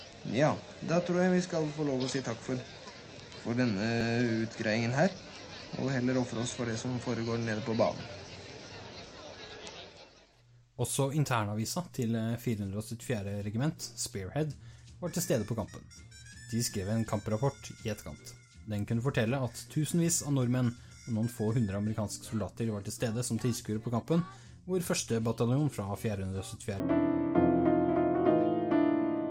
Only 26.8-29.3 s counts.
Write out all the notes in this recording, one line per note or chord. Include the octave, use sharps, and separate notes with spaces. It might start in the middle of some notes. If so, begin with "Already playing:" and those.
Already playing: F2 C3 E3 C#4 D#4
D4 E4
F2 C3 E3 D#4 F4
D#4 F4
E4
D#4 F4
F#4
A2 E3 D#4 F4
D4 E4